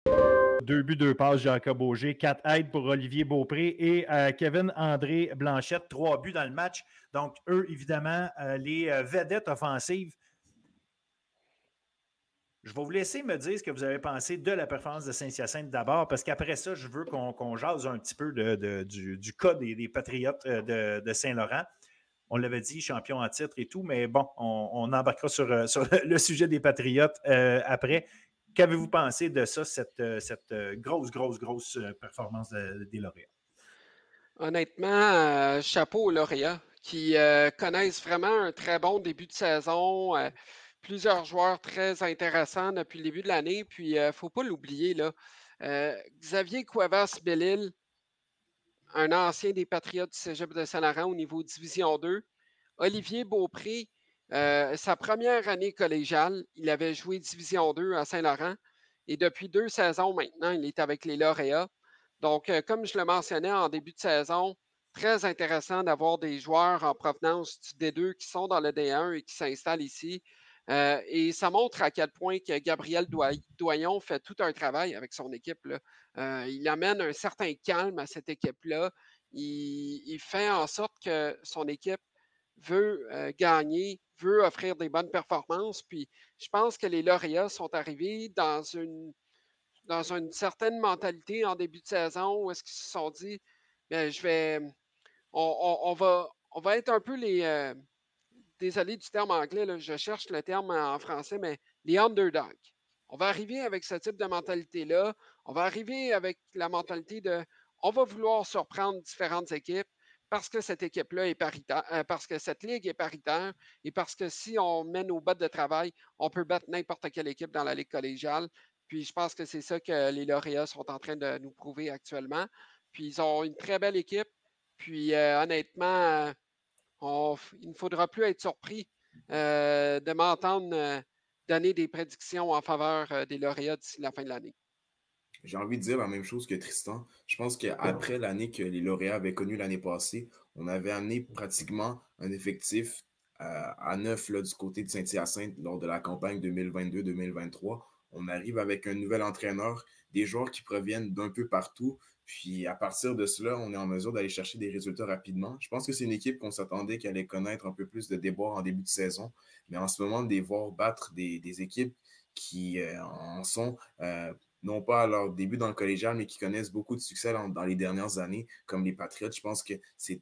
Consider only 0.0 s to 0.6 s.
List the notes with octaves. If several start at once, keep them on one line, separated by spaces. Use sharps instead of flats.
C5
D5
C5
G4